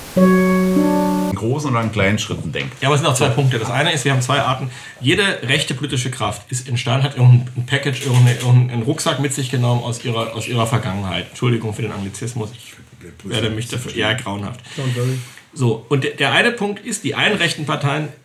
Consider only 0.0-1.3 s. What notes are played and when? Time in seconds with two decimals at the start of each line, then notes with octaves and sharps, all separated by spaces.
0.16 F#3 C#5
0.76 D4